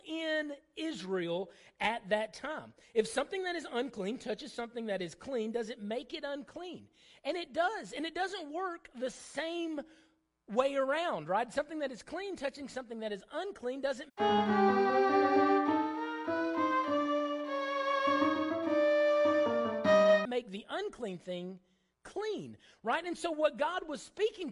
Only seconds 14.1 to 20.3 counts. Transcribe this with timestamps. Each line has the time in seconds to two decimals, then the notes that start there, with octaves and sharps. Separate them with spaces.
14.19 A3 G#4
14.29 G#3
14.37 A3
14.49 G#3 G4
14.68 B3
14.89 C4
15.09 D4
15.22 C#4
15.36 D4
15.67 D#4 A4
15.98 A#4
16.27 E4 B4
16.57 D#4 C5
16.87 D4 D5
17.47 C#5
18.07 D4
18.21 D#4
18.36 D#4
18.51 E4
18.66 D#4 D5
19.25 D#4
19.46 A#3
19.65 A3
19.85 G3 D#5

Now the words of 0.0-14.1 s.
in Israel at that time. If something that is unclean touches something that is clean, does it make it unclean? And it does. And it doesn't work the same way around, right? Something that is clean touching something that is unclean doesn't